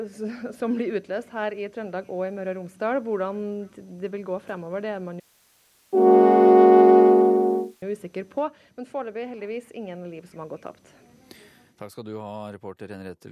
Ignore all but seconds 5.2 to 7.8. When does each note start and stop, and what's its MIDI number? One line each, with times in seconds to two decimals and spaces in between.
5.94 7.65 56
5.94 7.65 58
5.94 7.65 61
5.94 7.65 66